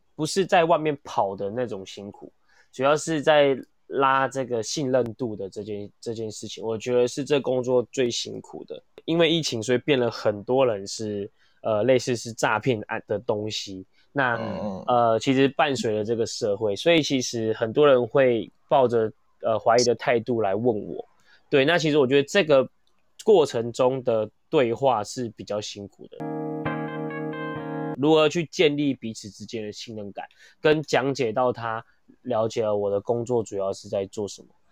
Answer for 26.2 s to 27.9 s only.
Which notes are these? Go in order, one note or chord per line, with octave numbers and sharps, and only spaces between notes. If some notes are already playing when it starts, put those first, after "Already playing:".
Already playing: D#3 A#3 C#4
D#3 A#3 C#4 C5
C5
C#5
C5
D#3 A#3 C#4